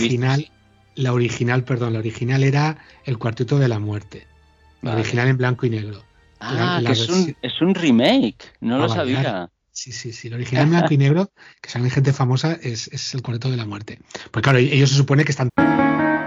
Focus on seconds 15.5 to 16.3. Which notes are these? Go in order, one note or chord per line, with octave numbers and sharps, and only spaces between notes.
D#3 A#3 C#4 E4
C#4
D#4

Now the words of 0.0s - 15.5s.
visto, original, la original, perdón, la original era El Cuarteto de la Muerte. La Vale. original en blanco y negro. Ah, la- que es un, versión- es un remake. No Ah, lo vale, sabía. Sí, sí, sí. La original blanco y negro, que sale gente famosa, es, es el Cuarteto de la Muerte. Pues claro, ellos se supone que están